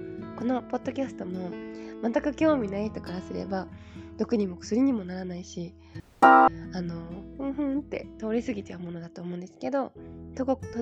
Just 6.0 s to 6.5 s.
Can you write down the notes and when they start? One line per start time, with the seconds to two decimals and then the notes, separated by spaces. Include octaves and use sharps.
6.22 C4 E4 G4 A#4